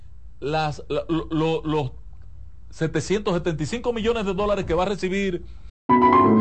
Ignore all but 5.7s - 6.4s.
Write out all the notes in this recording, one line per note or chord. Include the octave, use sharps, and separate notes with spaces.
B2 B5
B5
C6
A2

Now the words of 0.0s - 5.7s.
las, la- lo- lo- los 775 millones de dólares que va a recibir